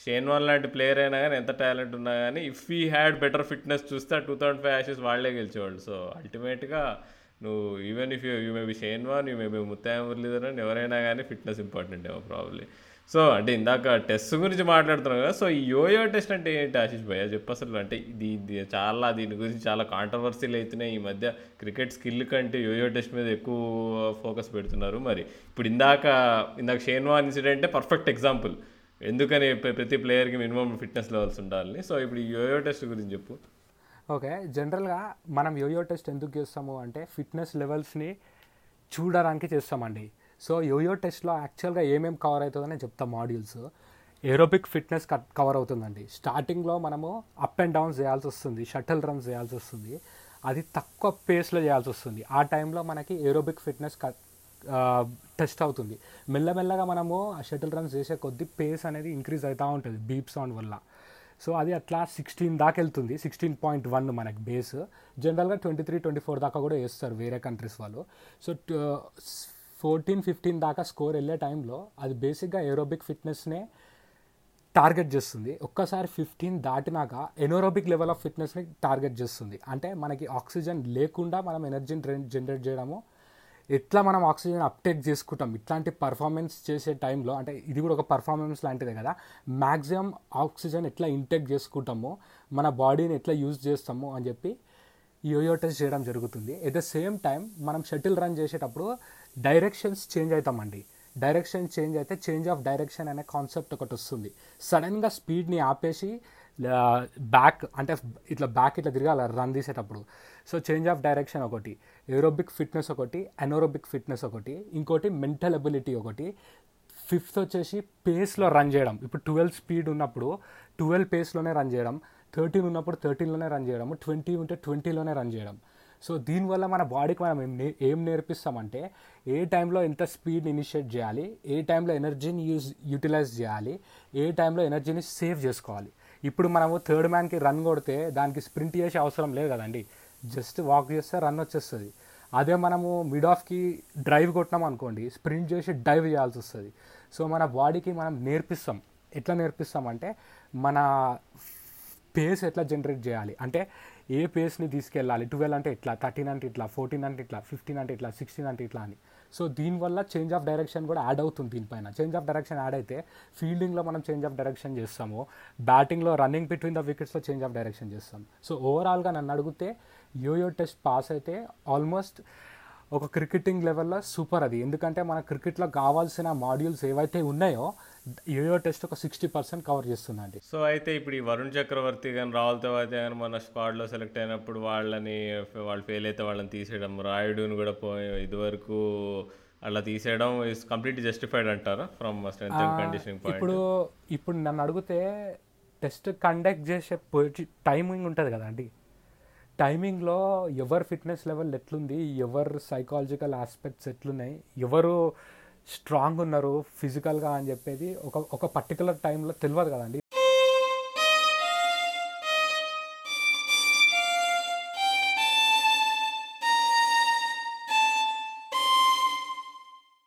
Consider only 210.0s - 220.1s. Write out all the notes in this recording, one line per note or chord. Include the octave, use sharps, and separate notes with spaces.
C5
D#5
F5
D#5
D6
D6
F5
G5
A5
A#5
A5
C6